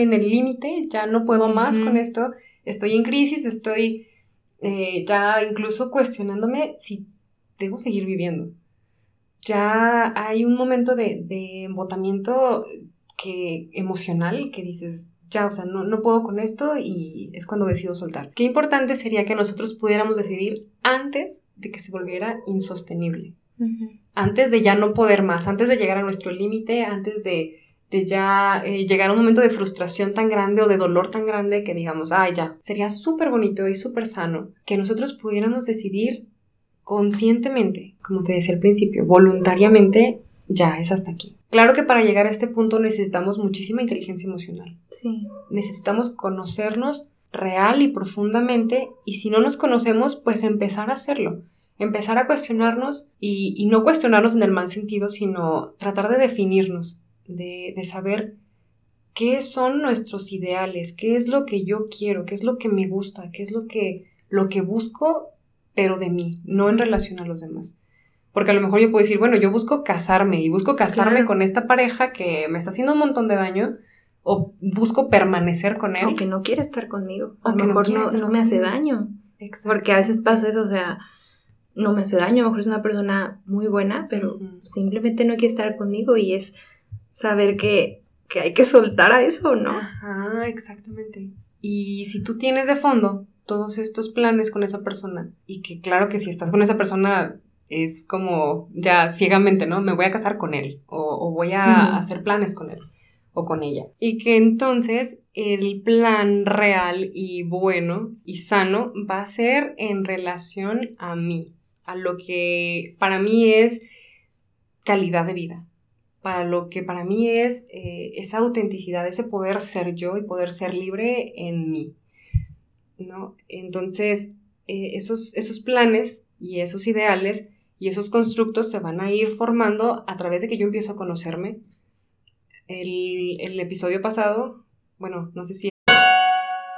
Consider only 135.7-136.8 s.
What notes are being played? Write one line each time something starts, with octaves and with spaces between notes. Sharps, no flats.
C#5 F#5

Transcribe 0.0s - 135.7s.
en el límite, ya no puedo más con esto, estoy en crisis, estoy eh, ya incluso cuestionándome si debo seguir viviendo. Ya hay un momento de, embotamiento que, emocional que dices, ya, o sea, no, no puedo con esto y es cuando decido soltar. Qué importante sería que nosotros pudiéramos decidir antes de que se volviera insostenible. Antes de ya no poder más, antes de llegar a nuestro límite, antes de de ya eh, llegar a un momento de frustración tan grande o de dolor tan grande que digamos, ay, ya, sería súper bonito y súper sano que nosotros pudiéramos decidir conscientemente, como te decía al principio, voluntariamente, ya es hasta aquí. Claro que para llegar a este punto necesitamos muchísima inteligencia emocional. Sí. Necesitamos conocernos real y profundamente y si no nos conocemos, pues empezar a hacerlo. Empezar a cuestionarnos y, y no cuestionarnos en el mal sentido, sino tratar de definirnos de, saber qué son nuestros ideales, qué es lo que yo quiero, qué es lo que me gusta, qué es lo que, lo que busco, pero de mí, no en relación a los demás. Porque a lo mejor yo puedo decir, bueno, yo busco casarme y busco casarme con esta pareja que me está haciendo un montón de daño o busco permanecer con él. O que no quiere estar conmigo. A lo mejor no, no, me hace daño. Porque a veces pasa eso, o sea, no me hace daño, a lo mejor es una persona muy buena, pero simplemente no quiere estar conmigo y es saber que, hay que soltar a eso, ¿no? Ajá, exactamente. Y si tú tienes de fondo todos estos planes con esa persona, y que claro que si estás con esa persona es como ya ciegamente, ¿no? Me voy a casar con él, o, voy a hacer planes con él o con ella. Y que entonces el plan real y bueno y sano va a ser en relación a mí, a lo que para mí es calidad de vida para lo que para mí es eh, esa autenticidad, ese poder ser yo y poder ser libre en mí. ¿no? Entonces, eh, esos, esos planes y esos ideales y esos constructos se van a ir formando a través de que yo empiezo a conocerme. El, el episodio pasado bueno, no sé si